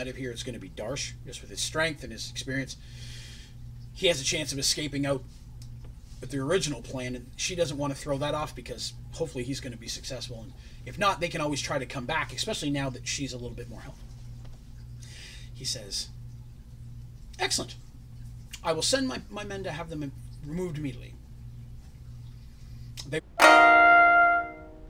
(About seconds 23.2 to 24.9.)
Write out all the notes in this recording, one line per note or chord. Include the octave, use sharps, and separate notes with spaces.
B2 D#3 D#5 F5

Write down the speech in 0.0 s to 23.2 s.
out of here, it's going to be Darsh, just with his strength and his experience. He has a chance of escaping out with the original plan, and she doesn't want to throw that off because hopefully he's going to be successful. And if not, they can always try to come back, especially now that she's a little bit more healthy. He says, Excellent. I will send my, my men to have them removed immediately. They